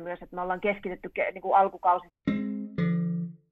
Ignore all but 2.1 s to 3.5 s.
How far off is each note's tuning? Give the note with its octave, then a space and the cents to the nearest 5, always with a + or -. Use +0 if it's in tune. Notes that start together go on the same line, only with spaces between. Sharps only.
G#3 +0 C4 +20
D3 +0 F3 -30